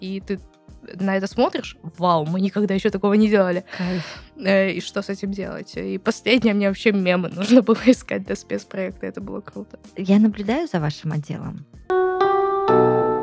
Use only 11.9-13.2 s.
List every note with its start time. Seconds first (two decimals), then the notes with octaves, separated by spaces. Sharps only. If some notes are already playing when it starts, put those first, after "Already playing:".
Already playing: F#4
12.21 G4
12.68 B1 B2 A4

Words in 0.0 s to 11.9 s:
И ты на это смотришь, вау, мы никогда еще такого не делали. Кайф. Э, и что с этим делать? И последнее мне вообще мемы нужно было искать для спецпроекта, это было круто. Я наблюдаю за вашим отделом